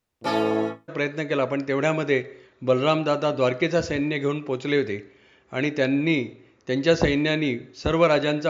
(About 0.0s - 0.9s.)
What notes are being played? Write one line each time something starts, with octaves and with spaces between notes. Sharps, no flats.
A2 E3 C#4 A4